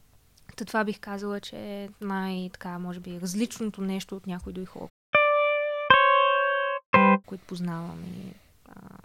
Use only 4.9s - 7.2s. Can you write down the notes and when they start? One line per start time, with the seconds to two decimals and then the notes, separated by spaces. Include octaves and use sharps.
5.15 D5
5.90 C5 C#5
6.94 G3 B4 C5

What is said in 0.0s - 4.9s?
Та това бих казала, че е най-така, може би, различното нещо от някои други хора,